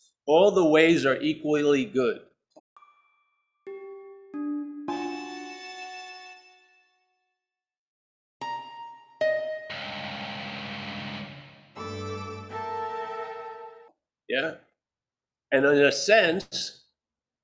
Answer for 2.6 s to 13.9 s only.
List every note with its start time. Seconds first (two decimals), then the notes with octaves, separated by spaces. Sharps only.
2.77 D6
3.67 G4
4.34 D4
4.88 D4 F4 F#4 G#5 A5
8.41 A#5
9.21 D#5
9.71 C#2 G2
11.75 G2 A3 A4 D6 E6
12.49 A4 A#4 E5 G5 A5